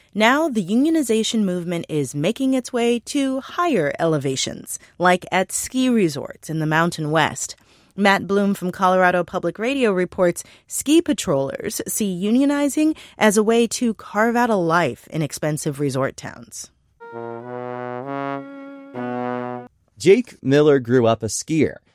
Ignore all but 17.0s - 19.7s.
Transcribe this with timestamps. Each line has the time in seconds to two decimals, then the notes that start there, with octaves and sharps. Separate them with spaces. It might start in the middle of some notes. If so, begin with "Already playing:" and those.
Already playing: A#4
17.13 A#2
17.43 B2 B4
18.04 C#3 C#4
18.94 B2 B3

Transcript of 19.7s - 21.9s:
Jake Miller grew up a skier.